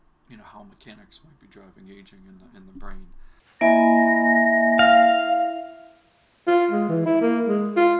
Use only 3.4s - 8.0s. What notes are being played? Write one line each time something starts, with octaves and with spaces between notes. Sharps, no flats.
A#3 E4 D#5 G#5 A#6
F5
F4
G#3
E3
E4
A#3
G#3
F4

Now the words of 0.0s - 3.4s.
you know how mechanics might be driving aging in the in the brain,